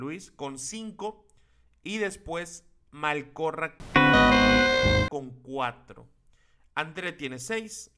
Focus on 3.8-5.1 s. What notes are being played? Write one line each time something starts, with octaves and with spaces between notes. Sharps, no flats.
D3 C4 F#4 B4
G#1 G#2 B3 D#5
C5
G#1 D#2 G#2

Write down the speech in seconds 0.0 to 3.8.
Luis, con 5. Y después Malcorra